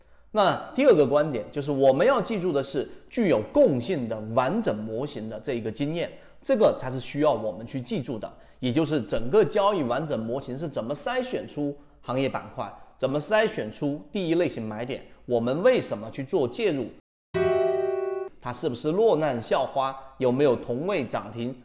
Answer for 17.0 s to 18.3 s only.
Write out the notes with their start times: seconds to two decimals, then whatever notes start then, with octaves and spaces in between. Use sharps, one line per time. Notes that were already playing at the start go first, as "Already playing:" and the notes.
17.34 F#4 G4 D#5 E5